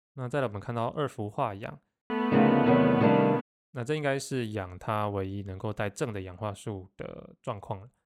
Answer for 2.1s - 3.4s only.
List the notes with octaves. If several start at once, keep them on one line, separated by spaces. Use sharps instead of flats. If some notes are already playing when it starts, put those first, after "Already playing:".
Already playing: A3 B3
D2 C#3 F3 A#3 D#4
E2 C3 D#3 F#3
C3 D#3 G3 A#3 D4